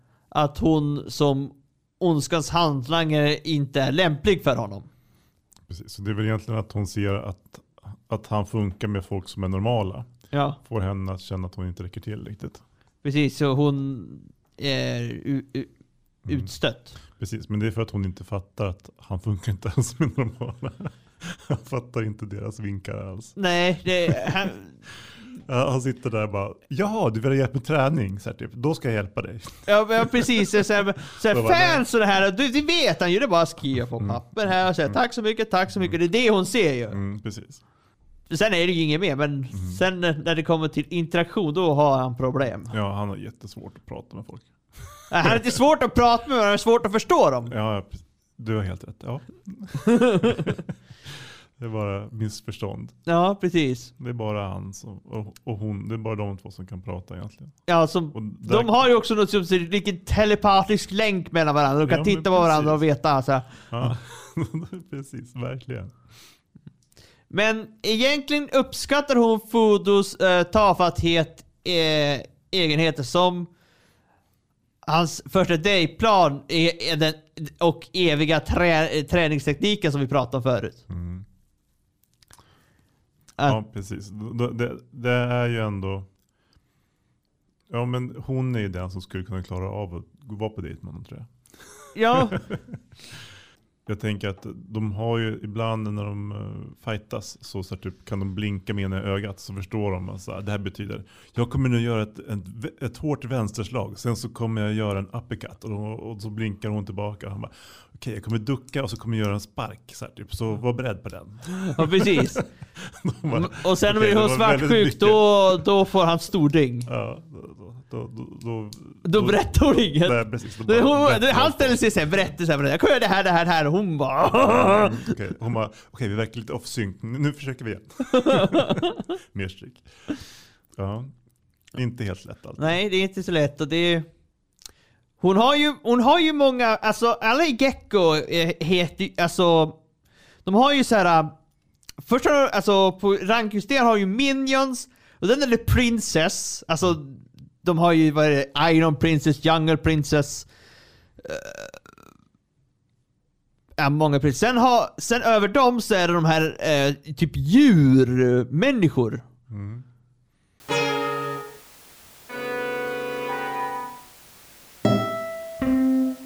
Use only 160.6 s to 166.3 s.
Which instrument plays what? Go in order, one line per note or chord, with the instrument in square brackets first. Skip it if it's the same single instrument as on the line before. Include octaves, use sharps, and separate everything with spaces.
[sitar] C#3 G#4 A#4
[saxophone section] D2 C#3 B3
[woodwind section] G5 A#5 B5
[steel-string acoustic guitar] E5
[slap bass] C4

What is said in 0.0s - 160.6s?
att hon som ondskans hantlangare inte är lämplig för honom. Precis. Så det är väl egentligen att hon ser att, att han funkar med folk som är normala. Ja. Får henne att känna att hon inte räcker till riktigt. Precis, så hon är u- utstött. Precis, men det är för att hon inte fattar att han funkar inte alls med normala. Han fattar inte deras vinkar alls. Nej, det, han, Ja, Han sitter där och bara, jaha du vill ha hjälp med träning? Så här, typ, Då ska jag hjälpa dig. ja, ja precis. Så här, så här, fans och det här, det, det vet han ju. Det är bara att skriva på papper här och säga tack så mycket, tack så mycket. Det är det hon ser ju. Mm, precis. Sen är det ju inget mer, men sen när det kommer till interaktion, då har han problem. Ja, han har jättesvårt att prata med folk. Han har inte svårt att prata med, men han har svårt att förstå dem. Ja, du har helt rätt. Ja. det är bara missförstånd. Ja, precis. Det är bara han som, och, och hon, det är bara de två som kan prata egentligen. Ja, som, där- de har ju också något som ser vilken telepatisk länk mellan varandra. De kan Ja, titta på varandra och veta. Alltså. Ja, precis, verkligen. Men egentligen uppskattar hon Fudos eh, tafatthet, eh, egenheter som hans första dayplan är, är den, och eviga trä, träningstekniken som vi pratade om förut. Mm. Ja, precis. Det, det, det är ju ändå... Ja, men hon är ju den som skulle kunna klara av att vara på dejt med honom tror jag. Ja, Jag tänker att de har ju ibland när de uh, fightas så, så typ, kan de blinka med ena ögat så förstår de att så det här betyder jag kommer nu göra ett, ett, ett hårt vänsterslag sen så kommer jag göra en uppercut och, då, och så blinkar hon tillbaka. Han bara okej jag kommer ducka och så kommer jag göra en spark. Så, här, typ, så var beredd på den. ja precis. Bara, Och sen hon var väldigt svartsjuk, då, då får han stording. Ja, då, då, då, då, berättar hon inget. Nej, precis, då Det, bara hon, berättar det, han ställer sig såhär, berättar såhär, jag kommer göra det här, det här, det här och hon bara Mm, Okej, Hon bara, okej vi verkar lite off sync. Nu försöker vi igen. Mer stryk. Ja, inte helt lätt allt. Nej, det är inte så lätt och det är... Hon har ju, hon har ju många, alltså alla i Gecko eh, heter alltså... De har ju så här. Först har alltså på ranksystem har ju Minions, och sen är det Princess, alltså de har ju vad är det, Iron Princess, Jungle Princess. eh, Ja, många princess. Sen, har, sen över dem så är det de här eh, typ djurmänniskor.